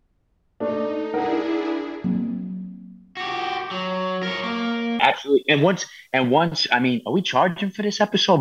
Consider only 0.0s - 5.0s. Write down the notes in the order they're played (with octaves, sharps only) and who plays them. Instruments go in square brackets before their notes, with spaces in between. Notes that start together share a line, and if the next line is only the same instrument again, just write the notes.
[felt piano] A3 D4 [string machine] D#4
[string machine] D4 E4 G#4 [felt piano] A#4 F#5
[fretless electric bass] F#3 A#3 C4
[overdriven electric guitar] F#4 G4
F#3
A#4 C#5
A#3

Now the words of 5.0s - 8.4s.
absolutely. And once and once, I mean, are we charging for this episode?